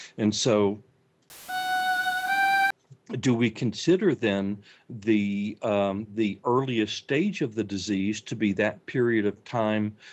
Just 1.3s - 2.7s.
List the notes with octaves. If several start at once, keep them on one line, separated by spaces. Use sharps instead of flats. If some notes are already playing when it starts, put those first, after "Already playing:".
F#5
G5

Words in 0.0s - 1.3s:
And so